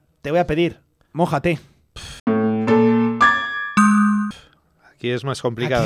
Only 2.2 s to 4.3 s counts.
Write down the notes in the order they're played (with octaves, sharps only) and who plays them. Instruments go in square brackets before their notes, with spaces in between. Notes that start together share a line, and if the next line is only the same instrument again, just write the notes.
[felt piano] A2
A#2 A4
D6 G#6 A6
[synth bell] G#3 D#6 G6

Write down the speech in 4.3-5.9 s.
Aquí es más complicado.